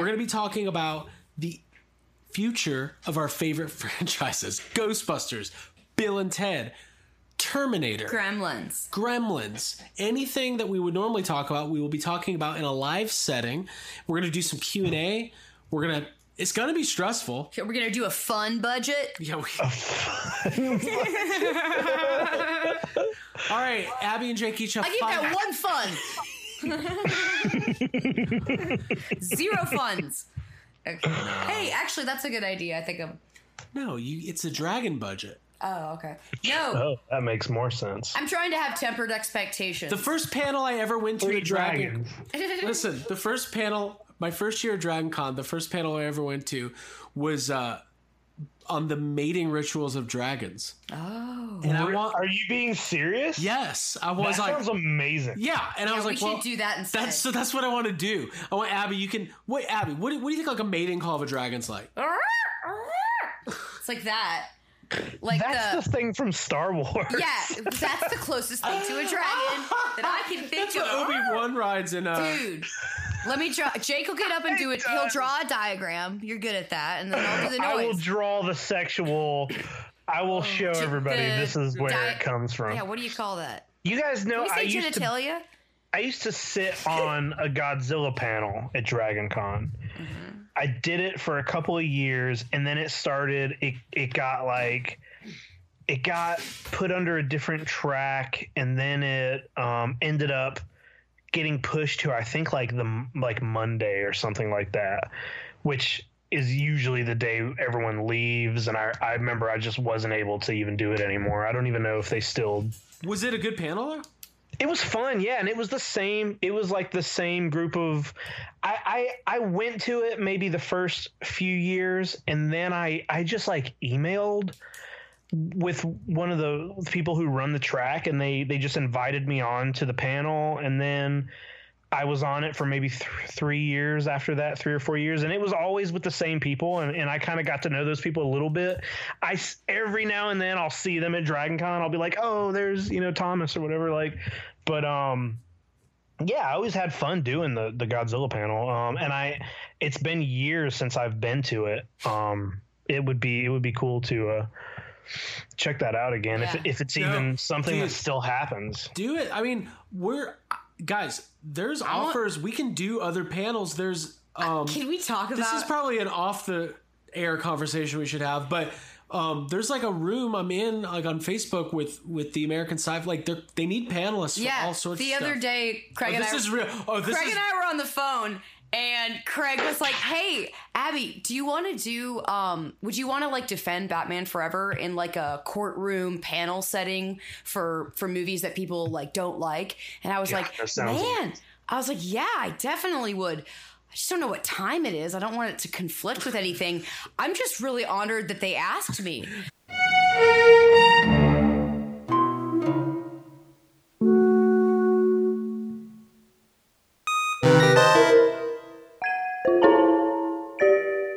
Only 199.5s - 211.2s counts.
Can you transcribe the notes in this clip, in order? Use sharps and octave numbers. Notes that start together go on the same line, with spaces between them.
F#5
A#4
A#5
D2
B2 E4 C6
C#3 D#4
A3 F#4
D#6
C3 D#3 B4
G4 A#6
C5 D#5 A5
E4 A#4
F#5 G#6 D#7
F4 C5
E4 A4 C#5 F5 A5 A#5
G4 D5 A6 D7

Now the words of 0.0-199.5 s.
We're going to be talking about the future of our favorite franchises: Ghostbusters, Bill and Ted, Terminator, Gremlins. Gremlins, anything that we would normally talk about, we will be talking about in a live setting. We're going to do some Q and A. We're gonna. It's going to be stressful. We're gonna do a fun budget. Yeah. We, All right, Abby and Jake each have I give five. that one fun. Zero funds. Okay. Hey, actually, that's a good idea. I think I'm. No, you. It's a dragon budget. Oh, okay. No, oh, that makes more sense. I'm trying to have tempered expectations. The first panel I ever went to For the at Dragon. dragons. Listen, the first panel, my first year at Dragon Con, the first panel I ever went to was uh, on the mating rituals of dragons. oh. And I want. Are you being serious? Yes, I That was like. sounds amazing. Yeah, and I was we like, should well, do that instead. That's so. That's what I want to do. I want Abby. You can wait, Abby. What do, what do you think like a mating call of a dragon's like? It's like that. Like That's the, thing from Star Wars. yeah, that's the closest thing to a dragon that I can think That's what of. Obi Wan rides in. Uh, Dude, let me draw. Jake will get up and do it. He'll draw a diagram. You're good at that, and then I'll do the noise. I will draw the sexual. I will show everybody this is where di- it comes from. Yeah, what do you call that? You guys know Can I we say used to genitalia? I used to sit on a Godzilla panel at Dragon Con. Mm-hmm. I did it for a couple of years and then it started it it got like it got put under a different track and then it um, ended up getting pushed to I think like the like Monday or something like that, which is usually the day everyone leaves and I I remember I just wasn't able to even do it anymore. I don't even know if they still was it a good panel? Though? It was fun, yeah, and it was the same. It was like the same group of. I I, I went to it maybe the first few years, and then I I just like emailed with one of the people who run the track, and they they just invited me on to the panel, and then. I was on it for maybe th- three years after that, three or four years, and it was always with the same people, and, and I kind of got to know those people a little bit. I every now and then I'll see them at Dragon Con. I'll be like, oh, there's you know Thomas or whatever, like, but um, yeah, I always had fun doing the the Godzilla panel, um, and I it's been years since I've been to it. Um, it would be it would be cool to uh, check that out again Yeah. if if it's No, even something dude. that still happens. Do it. I mean, we're guys. There's want- offers. We can do other panels. There's um. Can we talk about? this is probably an off the air conversation we should have, but. Um, there's like a room I'm in, like on Facebook with with the American Sci. Like they they need panelists for yeah. all sorts. Of things. The other day, Craig Oh, and this I. is real. Oh, this Craig is and I were on the phone and Craig was like, "Hey, Abby, do you want to do um would you want to like defend Batman Forever in like a courtroom panel setting for for movies that people like don't like?" And I was like, that sounds "Man, I was like, "Yeah, I definitely would." I just don't know what time it is. I don't want it to conflict with anything. I'm just really honored that they asked me.